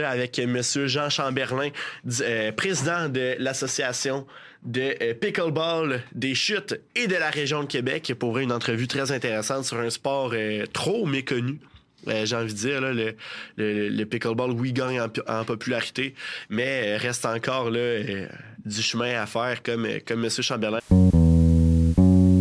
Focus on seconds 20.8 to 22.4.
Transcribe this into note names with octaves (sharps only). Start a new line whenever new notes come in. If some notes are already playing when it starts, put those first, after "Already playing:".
F#2
E2
F#2